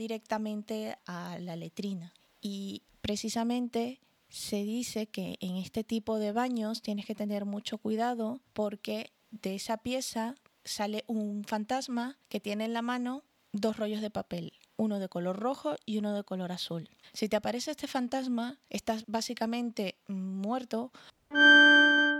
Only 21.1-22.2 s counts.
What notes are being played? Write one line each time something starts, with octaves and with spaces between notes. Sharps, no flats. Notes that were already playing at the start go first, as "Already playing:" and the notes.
D4 G6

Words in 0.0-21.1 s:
directamente a la letrina. Y precisamente se dice que en este tipo de baños tienes que tener mucho cuidado porque de esa pieza sale un fantasma que tiene en la mano dos rollos de papel, uno de color rojo y uno de color azul. Si te aparece este fantasma, estás básicamente muerto